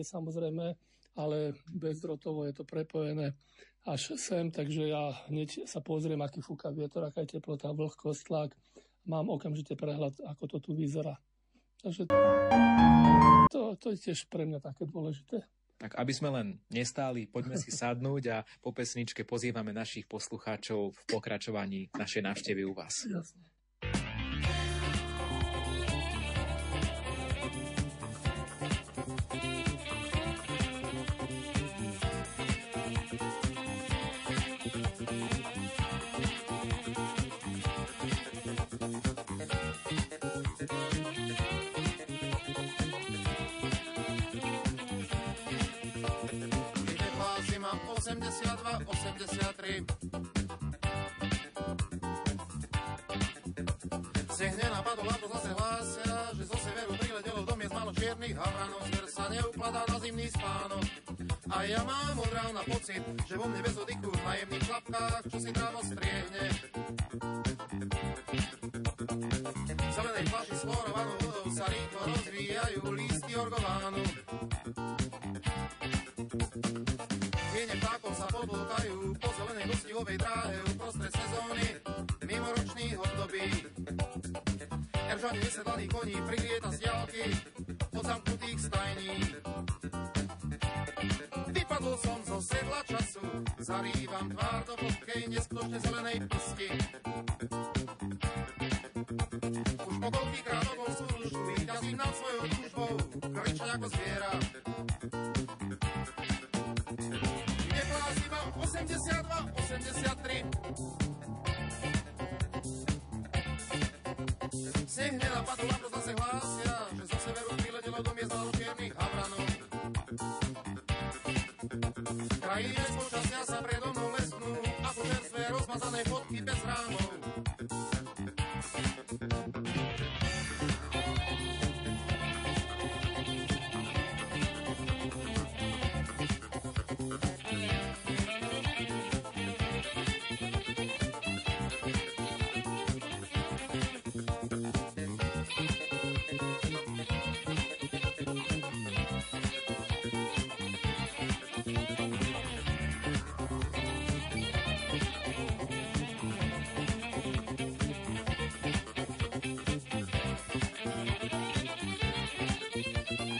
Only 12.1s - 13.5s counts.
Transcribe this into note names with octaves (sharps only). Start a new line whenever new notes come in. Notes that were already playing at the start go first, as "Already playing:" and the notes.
Already playing: G2 C#5
G2
A#3 G5
D#2 G#5
F1 A#5
C6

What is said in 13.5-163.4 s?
to, to je tiež pre mňa také dôležité. Tak aby sme len nestáli, poďme si sadnúť a po pesničke pozývame našich poslucháčov v pokračovaní našej návštevy u vás. Jasne. Sehne napadol a to zase hlásia, že zo severu priletelo do miest malo čiernych havranov, zver sa neukladá na zimný spánok. A ja mám od rána pocit, že vo mne bez oddychu v najemných klapkách, čo si trávo striehne. V zelenej flaši s chlorovanou vodou sa rýchlo rozvíjajú lístky orgovánu. Tiene vtákov sa podlúkajú po zelenej gostihovej dráhe uprostred sezóny mimoročných období. Eržani nesedlaných koní prilieta z diálky od zamknutých stajní. Vypadol som zo sedla času, zarývam tvár do vlhkej neskutočne zelenej pasti. Už po koľkýkrát okol súžu, vyťazím nad svojou túžbou, kričať ako zviera. 82, 83. Sneh nenapadol a to zase hlásia, že zo severu priletelo do miest čiernych havranov. Krají bez počasia sa predo mnou lesknú, ako čerstvé rozmazané fotky bez rámov.